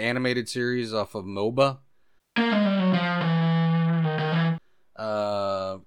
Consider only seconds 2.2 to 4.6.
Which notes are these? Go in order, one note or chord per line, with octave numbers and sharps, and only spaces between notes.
A#3
G#3
G3
F#3
F3
E3
D#3
D#3
E3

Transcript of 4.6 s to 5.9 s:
Uh,